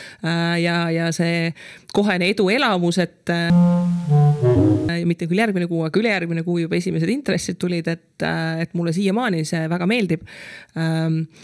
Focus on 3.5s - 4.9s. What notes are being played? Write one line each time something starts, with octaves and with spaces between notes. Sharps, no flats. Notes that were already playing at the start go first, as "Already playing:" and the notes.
Already playing: F3
D3
B2
F#2
G#2